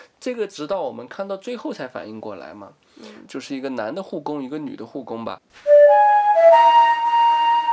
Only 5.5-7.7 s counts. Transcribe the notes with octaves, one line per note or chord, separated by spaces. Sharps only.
D5
G#5
E5
A#5
A#5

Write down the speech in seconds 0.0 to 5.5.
这个直到我们看到最后才反应过来嘛，就是一个男的护工，一个女的护工吧。